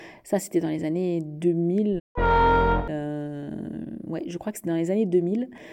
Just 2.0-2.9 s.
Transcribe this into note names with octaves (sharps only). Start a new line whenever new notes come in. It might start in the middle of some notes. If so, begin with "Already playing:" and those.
F1 A#4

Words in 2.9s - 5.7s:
Euh, ouais, je crois que c'était dans les années 2000,